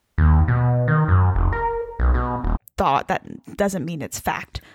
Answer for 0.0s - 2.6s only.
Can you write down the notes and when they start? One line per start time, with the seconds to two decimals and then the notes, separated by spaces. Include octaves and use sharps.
0.18 D#2
0.48 B2
0.88 D#3
1.08 F#2
1.35 F1
1.52 A#4
1.99 B1
2.14 B2
2.44 D#1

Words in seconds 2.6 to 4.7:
thought. That doesn't mean it's fact.